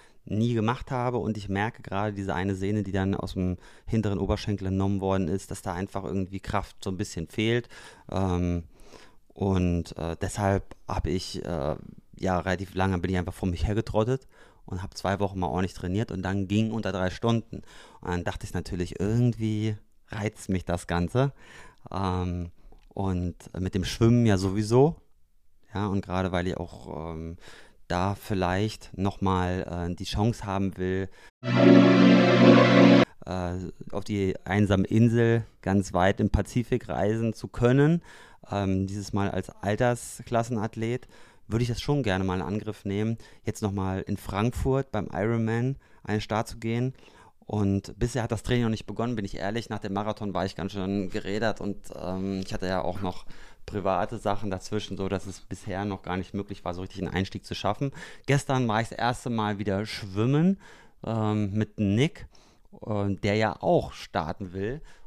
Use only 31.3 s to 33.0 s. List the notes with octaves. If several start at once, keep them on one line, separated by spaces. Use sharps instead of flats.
B2 F#3 A#3 C#4 F4 D5 E5
C5 D5
B4 C#5